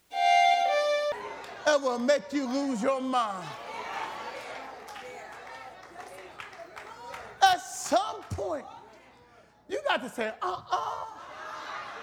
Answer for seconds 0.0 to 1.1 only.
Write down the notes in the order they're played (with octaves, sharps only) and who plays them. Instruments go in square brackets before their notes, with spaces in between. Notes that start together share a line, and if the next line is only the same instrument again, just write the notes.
[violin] F5 G5
D5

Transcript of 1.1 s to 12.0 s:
and will make you lose your mind. At some point, you got to say, uh uh